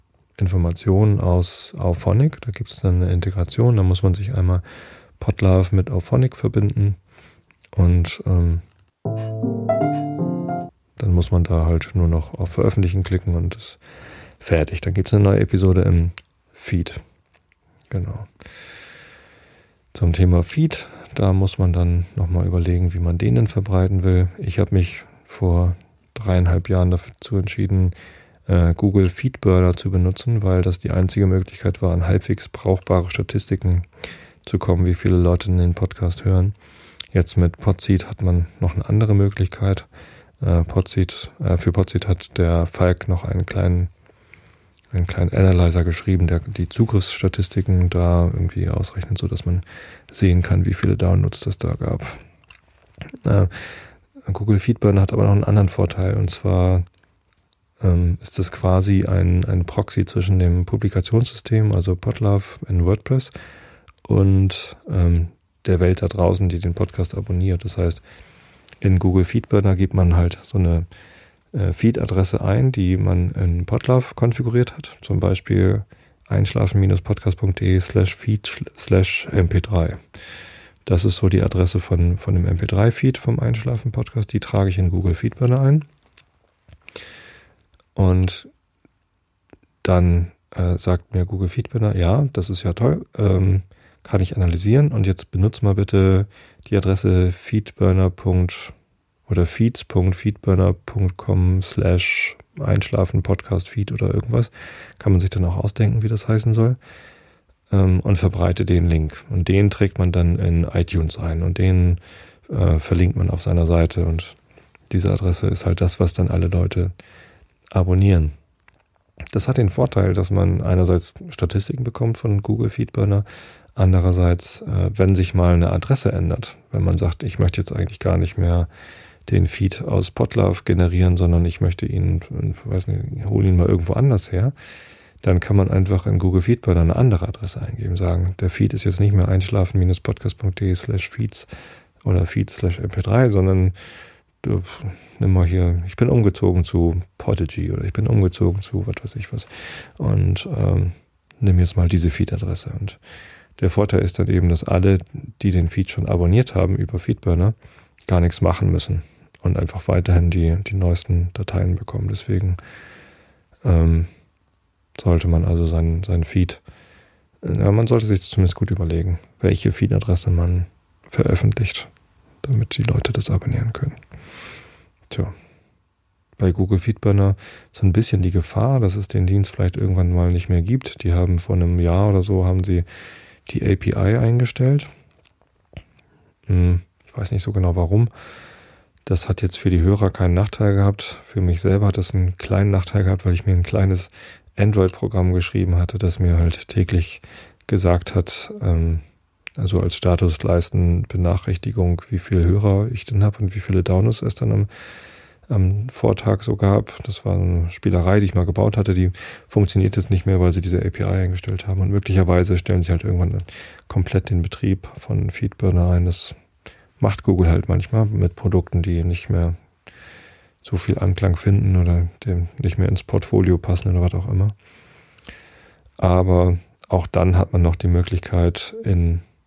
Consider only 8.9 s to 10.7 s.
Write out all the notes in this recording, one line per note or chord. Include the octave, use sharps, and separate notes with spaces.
A2
G3 A#3
E5
D3 F5
F3 C4
F5